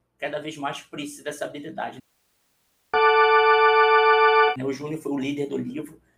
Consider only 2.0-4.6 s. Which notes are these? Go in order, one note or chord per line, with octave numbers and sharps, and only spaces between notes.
A4 F#5 D6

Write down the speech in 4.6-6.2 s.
Né? O Júnior foi o líder do livro,